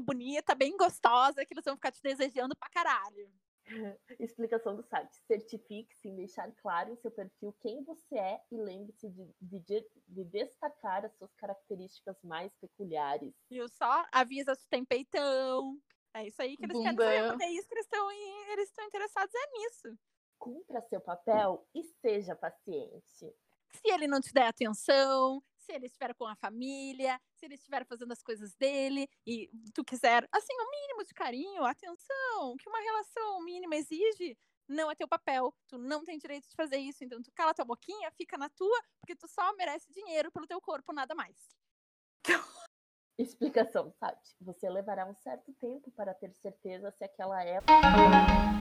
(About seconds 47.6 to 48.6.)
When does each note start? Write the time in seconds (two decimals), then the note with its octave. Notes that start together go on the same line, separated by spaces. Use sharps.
47.68 D#4
47.83 F#3 C#4
47.94 G#3 D#4
48.05 F#3
48.13 C#4
48.27 G#3 D#4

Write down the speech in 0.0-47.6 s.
bonitas, bem gostosas, que eles vão ficar te desejando pra caralho. Explicação do site. Certifique-se em deixar claro em seu perfil quem você é e lembre-se de, de, de, destacar as suas características mais peculiares. Viu só? Avisa se tem peitão. É isso aí que eles Bunda. querem saber, porque é isso que eles estão eles estão interessados é nisso. Cumpra seu papel e seja paciente. Se ele não te der atenção, se ele estiver com a família, se ele estiver fazendo as coisas dele e tu quiser, assim, o um mínimo de carinho, atenção, que uma relação mínima exige, não é teu papel. Tu não tem direito de fazer isso. Então tu cala tua boquinha, fica na tua, porque tu só merece dinheiro pelo teu corpo, nada mais. Explicação, Tati. Você levará um certo tempo para ter certeza se aquela é